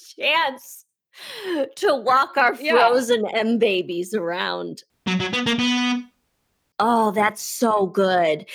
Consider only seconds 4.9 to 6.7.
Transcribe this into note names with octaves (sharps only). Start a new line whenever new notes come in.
F#3
F#3
B3
A#3
B3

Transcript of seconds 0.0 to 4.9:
chance to walk our frozen yeah. M babies around.